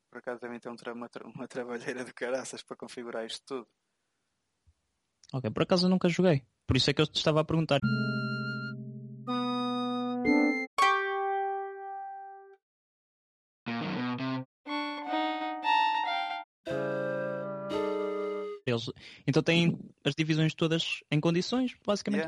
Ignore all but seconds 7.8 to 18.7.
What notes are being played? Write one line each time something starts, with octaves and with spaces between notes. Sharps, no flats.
C3 G#3 A3 F6
B3 D#6
C4 D4 A4 C7
G4 C#6
A#2
F#2 D#3
B2
C3
D4 C#6
D#4 F#5
A5 A#5
F5 G5
C#3 G3 E4 C5
D#4 G#4 A4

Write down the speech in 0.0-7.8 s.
Por acaso devem ter um tra- uma, tra- uma trabalheira de caraças para configurar isto tudo. Ok, por acaso eu nunca joguei. Por isso é que eu te estava a perguntar.